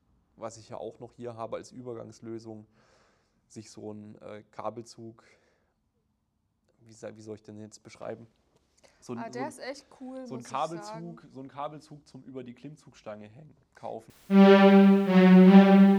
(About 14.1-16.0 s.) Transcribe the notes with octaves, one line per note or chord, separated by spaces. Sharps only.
G3
F#3
G3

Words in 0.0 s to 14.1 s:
was ich ja auch noch hier habe als Übergangslösung, sich so einen äh, Kabelzug, wie, wie soll ich denn jetzt beschreiben? So ein, ah, der so, ist echt cool. So ein Kabelzug, so ein Kabelzug zum über die Klimmzugstange hängen, kaufen.